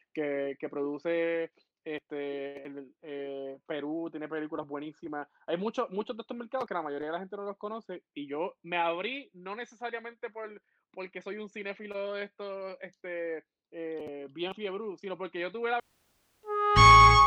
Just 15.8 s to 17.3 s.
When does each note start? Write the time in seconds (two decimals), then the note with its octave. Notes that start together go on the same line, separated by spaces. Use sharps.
16.46 G#4
16.77 A1 C#6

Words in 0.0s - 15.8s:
que, que produce este, el, eh, Perú, tiene películas buenísimas. Hay muchos muchos de estos mercados que la mayoría de la gente no los conoce y yo me abrí no necesariamente por porque soy un cinéfilo de esto, este, eh, bien fiebre, sino porque yo tuve la